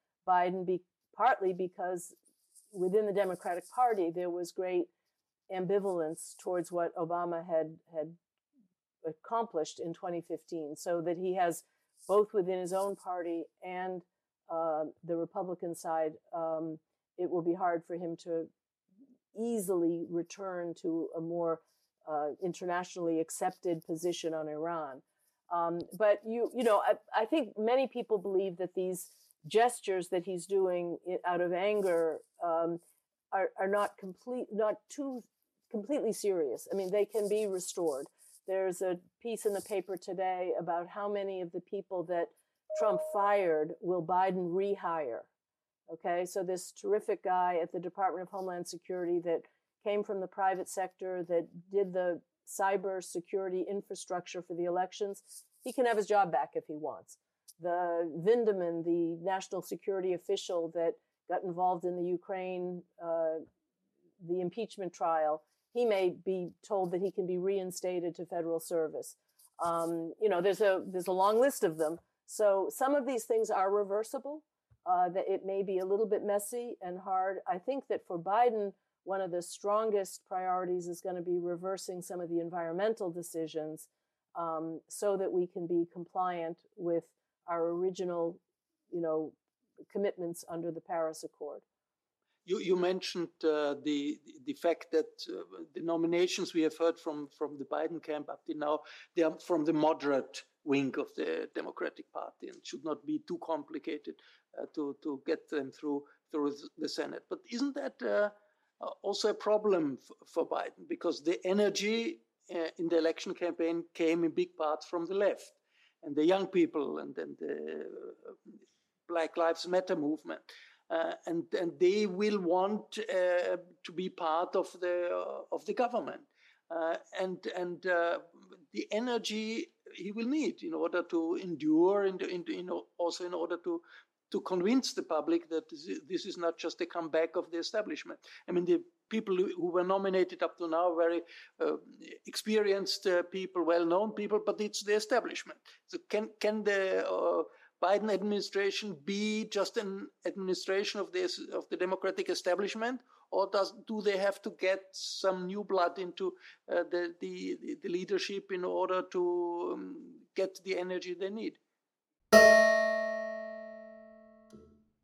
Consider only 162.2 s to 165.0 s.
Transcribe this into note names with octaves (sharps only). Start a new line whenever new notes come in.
A3 D#5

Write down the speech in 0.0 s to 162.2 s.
Biden, be, partly because within the Democratic Party there was great ambivalence towards what Obama had had accomplished in 2015, so that he has both within his own party and uh, the Republican side, um, it will be hard for him to easily return to a more uh, internationally accepted position on Iran. Um, but you, you know, I, I, think many people believe that these gestures that he's doing out of anger um, are, are not complete, not too completely serious. I mean, they can be restored. There's a piece in the paper today about how many of the people that Trump fired will Biden rehire. Okay, so this terrific guy at the Department of Homeland Security that came from the private sector, that did the cyber security infrastructure for the elections, he can have his job back if he wants. The Vindman, the national security official that got involved in the Ukraine, uh, the impeachment trial, he may be told that he can be reinstated to federal service. Um, you know, there's a there's a long list of them. So some of these things are reversible. Uh, that it may be a little bit messy and hard. I think that for Biden, one of the strongest priorities is going to be reversing some of the environmental decisions um, so that we can be compliant with our original, you know, commitments under the Paris Accord. You, you mentioned uh, the the fact that uh, the nominations we have heard from from the Biden camp up to now they are from the moderate wing of the Democratic Party and should not be too complicated uh, to to get them through through the Senate. But isn't that uh, also a problem for Biden because the energy uh, in the election campaign came in big parts from the left and the young people and then the uh, Black Lives Matter movement. Uh, and and they will want uh, to be part of the uh, of the government, uh, and and the energy he will need in order to endure, and in, in, also in order to to convince the public that this is not just a comeback of the establishment. I mean, the people who were nominated up to now very uh, experienced uh, people, well-known people, but it's the establishment. So can can the uh, Biden administration be just an administration of this of the democratic establishment, or does do they have to get some new blood into uh, the, the, the leadership in order to um, get the energy they need?